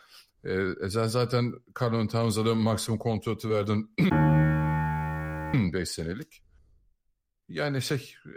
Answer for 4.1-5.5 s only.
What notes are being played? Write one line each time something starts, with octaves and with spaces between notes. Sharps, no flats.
D#2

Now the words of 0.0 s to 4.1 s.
E, sen zaten Carlon Towns'a maksimum kontratı verdin